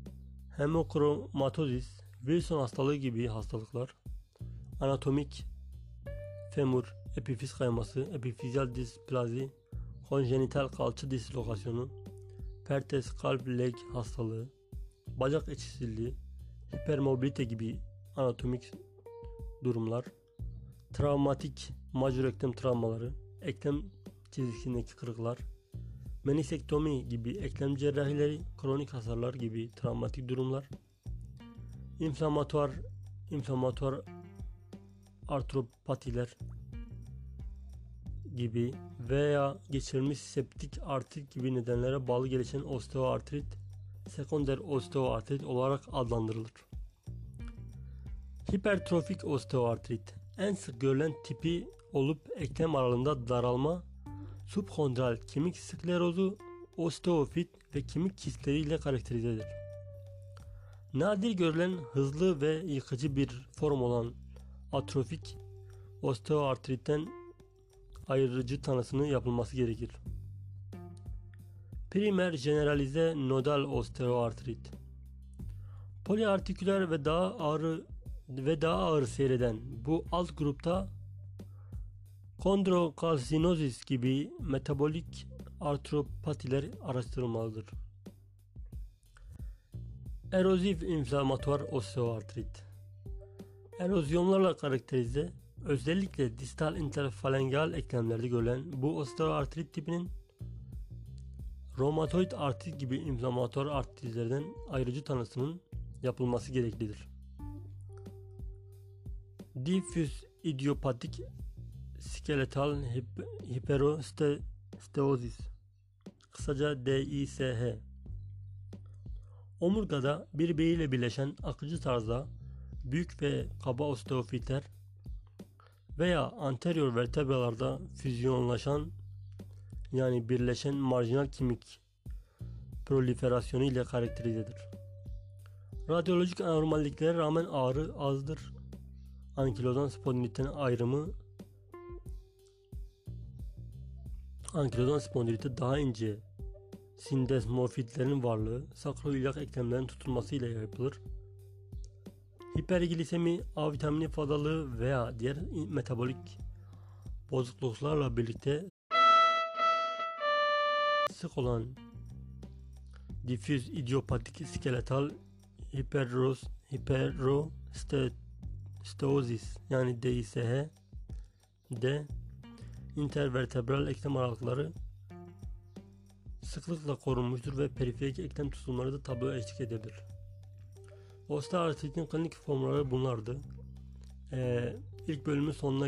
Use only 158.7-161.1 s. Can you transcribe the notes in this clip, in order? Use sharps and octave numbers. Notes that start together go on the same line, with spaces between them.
E5
E5
D5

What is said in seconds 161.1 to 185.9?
sık olan difüz idiopatik skeletal hiperos, hiperosteozis yani DISH de intervertebral eklem aralıkları sıklıkla korunmuştur ve periferik eklem tutulmaları da tabloya eşlik edebilir. Osteoartritin klinik formları bunlardı. Ee, ilk bölümün sonuna